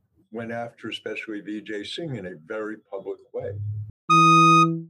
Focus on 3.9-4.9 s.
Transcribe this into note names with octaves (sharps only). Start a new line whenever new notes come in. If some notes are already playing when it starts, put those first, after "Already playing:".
E3 D#6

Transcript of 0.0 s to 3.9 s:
went after especially Vijay Singh in a very public way